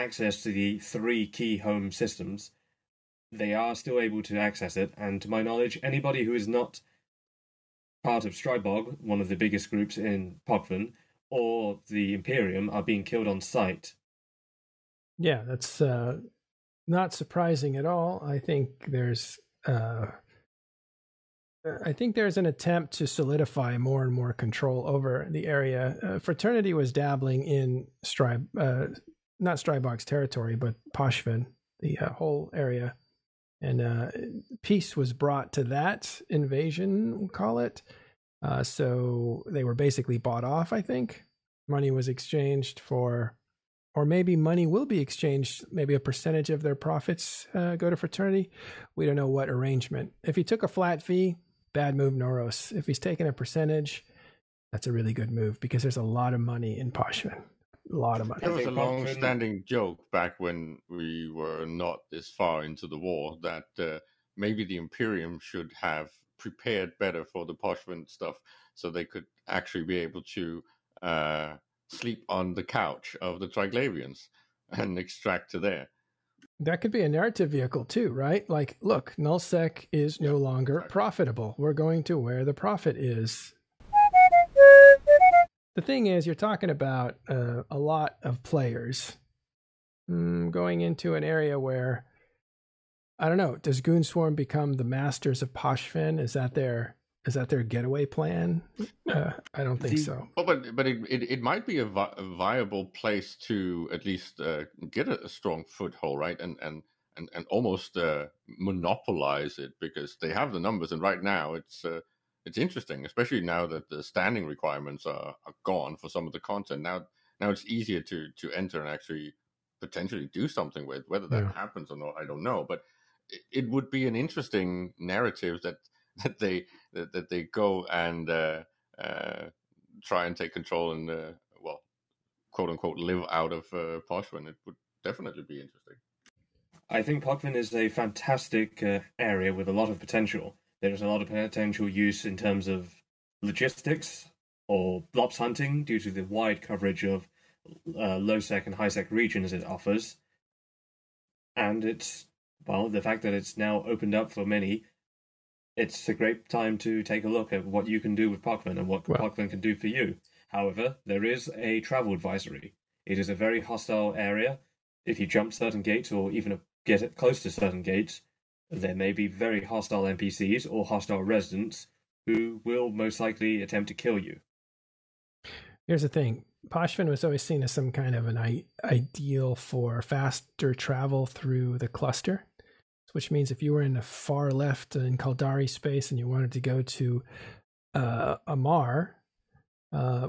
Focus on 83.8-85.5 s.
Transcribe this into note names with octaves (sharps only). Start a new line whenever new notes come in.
G#5
F#5
F5
C#5
D5
F#5
F5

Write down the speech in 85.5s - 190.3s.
The thing is, you're talking about uh, a lot of players mm, going into an area where I don't know. Does Goonswarm become the masters of Pochven? Is that their is that their getaway plan? Uh, I don't think the, so. Well, but but it, it, it might be a, vi- a, viable place to at least uh, get a, a, strong foothold, right? And and and and almost uh, monopolize it because they have the numbers, and right now it's uh, it's interesting, especially now that the standing requirements are, are gone for some of the content. Now now it's easier to to enter and actually potentially do something with. Whether that yeah. happens or not, I don't know. But it, it, would be an interesting narrative that that they that, that they go and uh, uh, try and take control and uh, well, quote unquote, live out of uh, Pochven. It would definitely be interesting. I think Pochven is a fantastic uh, area with a lot of potential. There is a lot of potential use in terms of logistics or blobs hunting due to the wide coverage of uh, low sec and high sec regions it offers, and it's well the fact that it's now opened up for many. It's a great time to take a look at what you can do with Pochven and what well, can do for you. However, there is a travel advisory. It is a very hostile area. If you jump certain gates or even get close to certain gates, there may be very hostile NPCs or hostile residents who will most likely attempt to kill you. Here's the thing Pochven was always seen as some kind of an I- ideal for faster travel through the cluster, which means if you were in the far left in Caldari space and you wanted to go to uh, Amarr, uh,